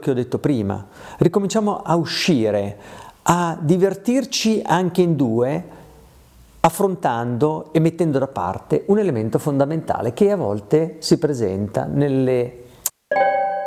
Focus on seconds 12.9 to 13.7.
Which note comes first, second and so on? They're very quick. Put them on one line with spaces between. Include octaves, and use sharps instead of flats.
D5 G5 C#5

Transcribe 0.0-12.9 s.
che ho detto prima, ricominciamo a uscire, a divertirci anche in due, affrontando e mettendo da parte un elemento fondamentale che a volte si presenta nelle